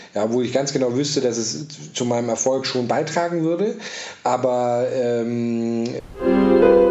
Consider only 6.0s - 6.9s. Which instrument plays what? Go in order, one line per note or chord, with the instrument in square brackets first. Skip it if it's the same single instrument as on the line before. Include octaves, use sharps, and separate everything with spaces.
[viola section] G3 C4 F4 G#4 C5
[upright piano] B4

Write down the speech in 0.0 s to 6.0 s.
Ja, wo ich ganz genau wüsste, dass es zu meinem Erfolg schon beitragen würde. Aber ähm,